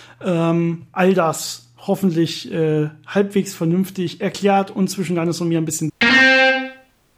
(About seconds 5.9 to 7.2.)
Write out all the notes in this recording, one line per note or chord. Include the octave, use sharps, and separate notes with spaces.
A#3
C4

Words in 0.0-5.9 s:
Ähm, all das hoffentlich äh, halbwegs vernünftig erklärt und zwischen Janis und mir ein bisschen